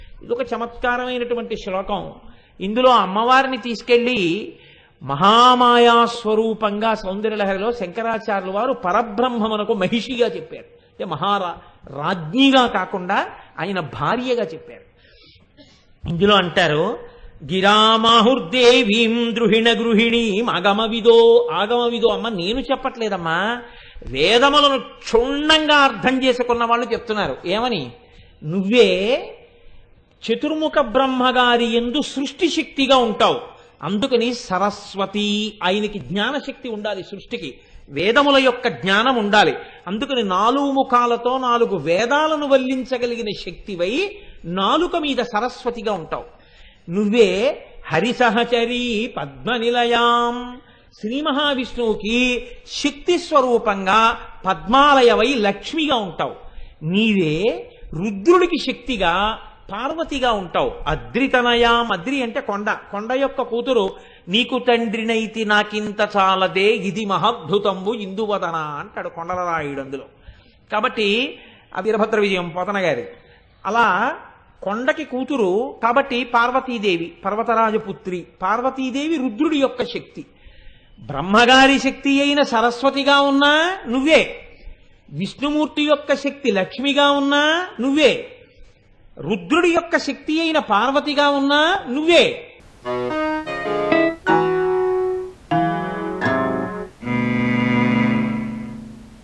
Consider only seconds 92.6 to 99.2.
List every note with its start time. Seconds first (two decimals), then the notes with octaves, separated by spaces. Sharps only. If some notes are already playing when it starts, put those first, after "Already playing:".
92.85 B2
93.10 D#4
93.46 C#3 F3 D#5
93.65 D3 F3 G#3
93.92 E4
94.27 E3 F#4 A#5 F#6
95.51 E3 F#3 G#3 F5
96.21 G#2 C3 C6 G#6 A6
97.04 D2 B2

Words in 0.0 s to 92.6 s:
ఇది ఒక చమత్కారమైనటువంటి శ్లోకం. ఇందులో అమ్మవారిని తీసుకెళ్ళి మహామాయా స్వరూపంగా సౌందర్యలహరిలో శంకరాచార్యుల వారు పరబ్రహ్మమునకు మహిషిగా చెప్పారు. అంటే మహారా రాజ్ఞిగా కాకుండా ఆయన భార్యగా చెప్పారు. ఇందులో అంటారు గిరామాహుర్దేవీం ద్రుహిణ గృహిణీం ఆగమవిదో ఆగమవిదో అమ్మ నేను చెప్పట్లేదమ్మా. వేదములను క్షుణ్ణంగా అర్థం చేసుకున్న వాళ్ళు చెప్తున్నారు. ఏమని? నువ్వే చతుర్ముఖ బ్రహ్మగారి ఎందు సృష్టి శక్తిగా ఉంటావు. అందుకని సరస్వతి ఆయనకి జ్ఞానశక్తి ఉండాలి సృష్టికి. వేదముల యొక్క జ్ఞానం ఉండాలి. అందుకని నాలుగు ముఖాలతో నాలుగు వేదాలను వల్లించగలిగిన శక్తివై నాలుక మీద సరస్వతిగా ఉంటావు. నువ్వే హరిసహచరి పద్మనిలయాం. శ్రీ మహావిష్ణువుకి శక్తి స్వరూపంగా పద్మాలయవై లక్ష్మిగా ఉంటావు. నీవే రుద్రుడికి శక్తిగా పార్వతిగా ఉంటావు. అద్రితనయాం. అద్రి అంటే కొండ. కొండ యొక్క కూతురు నీకు తండ్రినైతి నాకింత చాలదే ఇది మహాద్భుతంబు ఇందువదన అంటాడు కొండలరాయుడు అందులో. కాబట్టి ఆ వీరభద్ర విజయం పోతన గారి అలా కొండకి కూతురు కాబట్టి పార్వతీదేవి పర్వతరాజు పుత్రి. పార్వతీదేవి రుద్రుడి యొక్క శక్తి. బ్రహ్మగారి శక్తి అయిన సరస్వతిగా ఉన్నా నువ్వే. విష్ణుమూర్తి యొక్క శక్తి లక్ష్మిగా ఉన్నా నువ్వే. రుద్రుడి యొక్క శక్తి అయిన పార్వతిగా ఉన్నా నువ్వే.